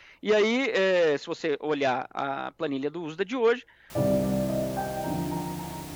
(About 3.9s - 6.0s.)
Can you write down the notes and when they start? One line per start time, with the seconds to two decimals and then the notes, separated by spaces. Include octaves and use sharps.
3.95 C2 C3 D#3 G3 D5
4.23 D5
4.50 D#5
4.77 G5
5.04 D#2 D3 F3 A#5
5.31 A#5
5.59 A#5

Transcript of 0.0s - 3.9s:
E aí, é, se você olhar a planilha do USDA de hoje,